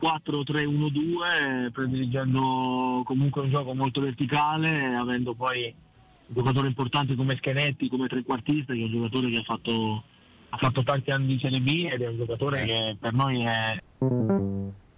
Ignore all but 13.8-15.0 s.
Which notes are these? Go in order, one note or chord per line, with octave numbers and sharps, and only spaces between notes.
C3
B2
A2
G3
G2